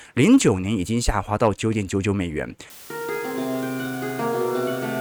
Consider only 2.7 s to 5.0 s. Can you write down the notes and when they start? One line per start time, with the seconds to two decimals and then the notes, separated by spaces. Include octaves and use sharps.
2.90 A#4
3.09 G#4
3.24 C4
3.37 C3
3.62 G5
3.79 F#5
4.02 G#4
4.19 A#3
4.34 B2
4.54 C3
4.67 F#5
4.82 A3